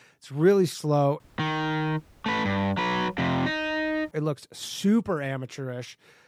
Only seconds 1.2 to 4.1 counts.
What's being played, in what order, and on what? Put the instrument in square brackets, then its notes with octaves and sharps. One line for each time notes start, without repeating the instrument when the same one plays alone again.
[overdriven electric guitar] D#3
A3 B4
G2
F#3 B4
F2 C3
D#4